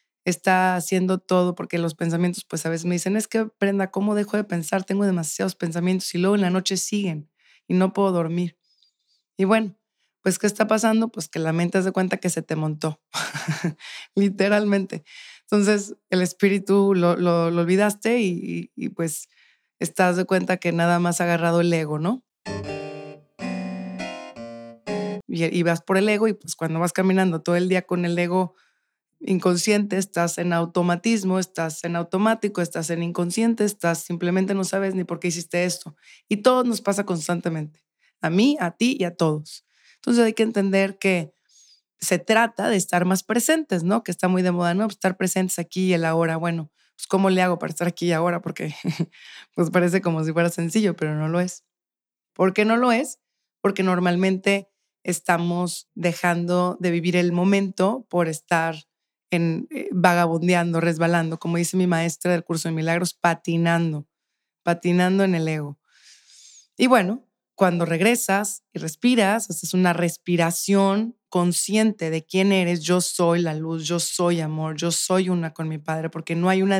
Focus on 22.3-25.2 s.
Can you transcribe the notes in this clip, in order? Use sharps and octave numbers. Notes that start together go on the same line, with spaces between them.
E2 G2 D#5 A5
D3 D#3 G4
A#2 F#3 B3 C4
C4 D#4 F4 E5 F#5
A#2
D#3 F#3 G#3 C4 C#4